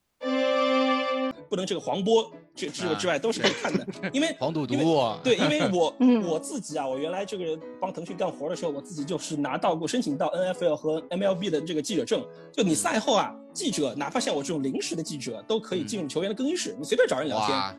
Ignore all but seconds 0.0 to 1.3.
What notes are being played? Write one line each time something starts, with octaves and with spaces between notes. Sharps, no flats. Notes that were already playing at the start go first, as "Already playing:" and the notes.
C4 D5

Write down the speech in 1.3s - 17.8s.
不能这个黄播之之啊之外都是可以看的， 因为黄赌因为毒啊，对，因为我 嗯我自己啊，我原来这个帮腾讯干活的时候，我自己就是拿到过申请到 NFL 和 MLB 的这个记者证。就你赛后啊，记者哪怕像我这种临时的记者，都可以进入球员的更衣室，你随便找人聊天。